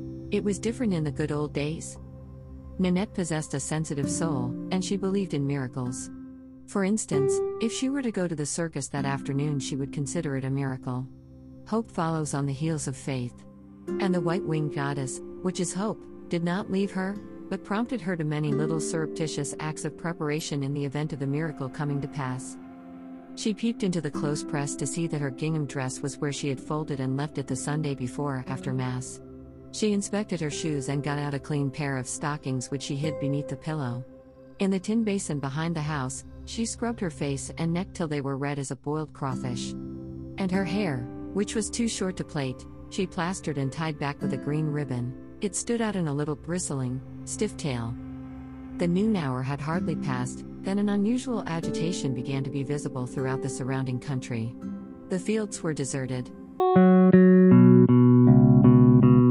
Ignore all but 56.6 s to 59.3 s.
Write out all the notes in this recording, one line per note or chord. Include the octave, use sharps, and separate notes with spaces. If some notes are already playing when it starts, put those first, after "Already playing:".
Already playing: F#4
F#3
F#3
B2
B2
C#2
B2
B2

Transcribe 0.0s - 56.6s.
It was different in the good old days. Ninette possessed a sensitive soul, and she believed in miracles. For instance, if she were to go to the circus that afternoon, she would consider it a miracle. Hope follows on the heels of faith. And the white winged goddess, which is hope, did not leave her, but prompted her to many little surreptitious acts of preparation in the event of the miracle coming to pass. She peeped into the clothes press to see that her gingham dress was where she had folded and left it the Sunday before after Mass. She inspected her shoes and got out a clean pair of stockings which she hid beneath the pillow. In the tin basin behind the house, she scrubbed her face and neck till they were red as a boiled crawfish. And her hair, which was too short to plait, she plastered and tied back with a green ribbon. It stood out in a little bristling, stiff tail. The noon hour had hardly passed, then an unusual agitation began to be visible throughout the surrounding country. The fields were deserted,